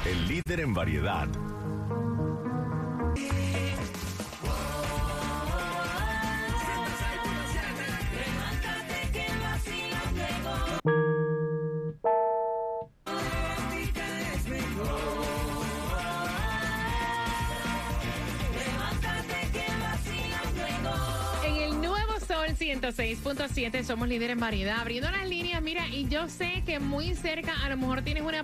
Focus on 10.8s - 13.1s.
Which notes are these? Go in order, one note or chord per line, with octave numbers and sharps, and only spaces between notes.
D#3 E3 A#4 D6 G#6
A#4 E5 A5